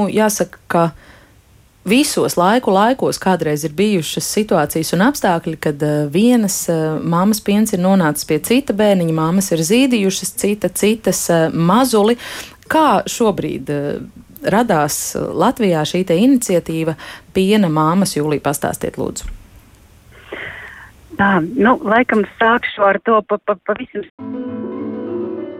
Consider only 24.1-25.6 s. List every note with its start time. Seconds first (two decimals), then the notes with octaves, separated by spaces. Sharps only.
24.19 A2 C4
24.34 B3
24.48 A2
24.63 F#3
24.72 C#4
24.78 A2 D4
24.93 B3 E4
25.07 A2 F4
25.20 F#3 E4
25.38 D4